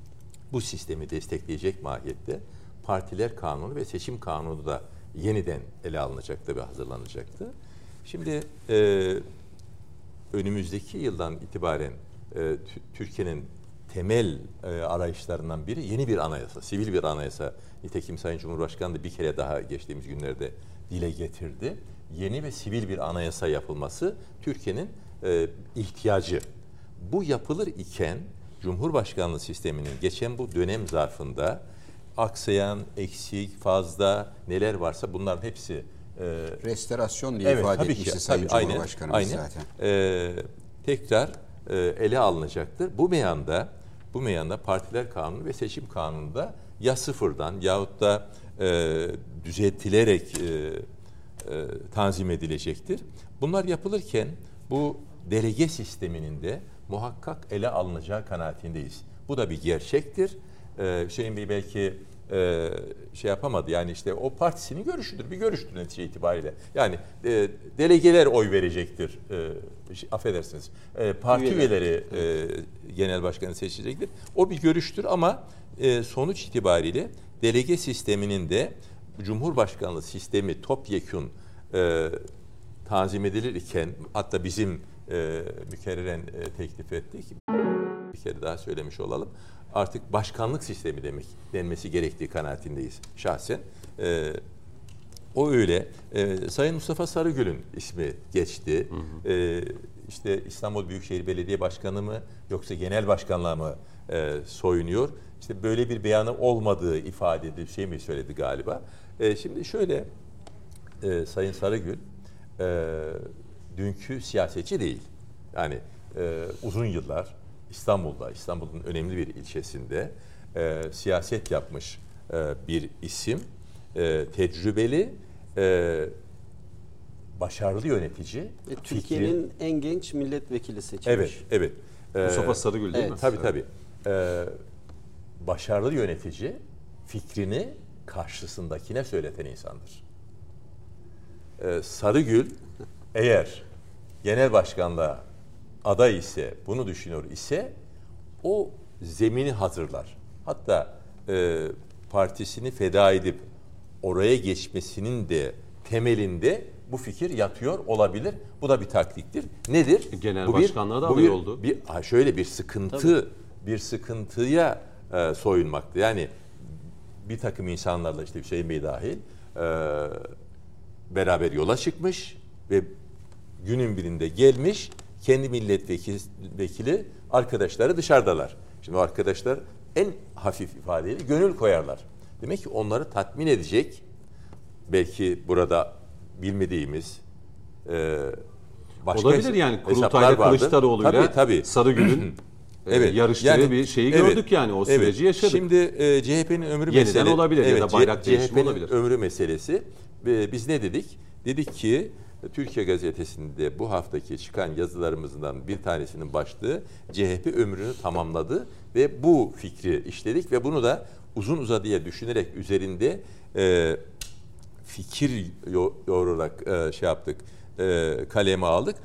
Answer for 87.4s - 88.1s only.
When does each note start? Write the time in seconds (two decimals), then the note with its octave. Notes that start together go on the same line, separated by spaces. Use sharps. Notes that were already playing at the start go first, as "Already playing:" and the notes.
87.48 A3
87.53 A#4
87.58 G#4
87.64 F#3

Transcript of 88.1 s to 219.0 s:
Bir kere daha söylemiş olalım. Artık başkanlık sistemi demek denmesi gerektiği kanaatindeyiz şahsen. E, o öyle. E, Sayın Mustafa Sarıgül'ün ismi geçti. E, işte İstanbul Büyükşehir Belediye Başkanı mı yoksa genel başkanlığa mı e, soyunuyor? İşte böyle bir beyanı olmadığı ifade edildi, şey mi söyledi galiba. E, şimdi şöyle, e, Sayın Sarıgül e, dünkü siyasetçi değil. Yani e, uzun yıllar İstanbul'da, İstanbul'un önemli bir ilçesinde e, siyaset yapmış e, bir isim. E, tecrübeli, e, başarılı yönetici. E, fikri- Türkiye'nin en genç milletvekili seçilmiş. Evet, evet. E, Mustafa Sarıgül değil evet. mi? Tabii tabii. Ee, başarılı yönetici fikrini karşısındakine söyleten insandır. Ee, Sarıgül eğer genel başkanlığa aday ise, bunu düşünüyor ise o zemini hazırlar. Hatta e, partisini feda edip oraya geçmesinin de temelinde bu fikir yatıyor olabilir. Bu da bir taktiktir. Nedir? Genel Bu bir- başkanlığa da bu aday bir- oldu. Bir, şöyle bir sıkıntı, bir sıkıntıya e, soyunmaktı. Yani bir takım insanlarla işte Hüseyin Bey dahil e, beraber yola çıkmış ve günün birinde gelmiş kendi milletvekili vekili arkadaşları dışarıdalar. Şimdi arkadaşlar en hafif ifadeyle gönül koyarlar. Demek ki onları tatmin edecek belki burada bilmediğimiz e, başka Olabilir yani kurultayda. Kılıçdaroğlu'yla tabii, tabii. Sarıgül'ün e, yarıştığı bir şeyi gördük yani o süreci yaşadık. Şimdi e, CHP'nin ömrü Yeniden meselesi. olabilir ya da bayrak değişimi CHP'nin olabilir. ömrü meselesi. Ve biz ne dedik? Dedik ki Türkiye Gazetesi'nde bu haftaki çıkan yazılarımızdan bir tanesinin başlığı CHP ömrünü tamamladı ve bu fikri işledik ve bunu da uzun uzadıya düşünerek üzerinde e, fikir yo- yoğurarak e, şey yaptık, e, kaleme aldık.